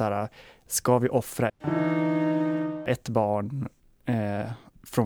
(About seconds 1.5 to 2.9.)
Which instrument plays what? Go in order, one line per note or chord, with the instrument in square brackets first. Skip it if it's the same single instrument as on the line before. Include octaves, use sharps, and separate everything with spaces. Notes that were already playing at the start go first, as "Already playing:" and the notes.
[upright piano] D3 E3 [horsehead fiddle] D#4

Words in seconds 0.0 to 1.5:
här, ska vi offra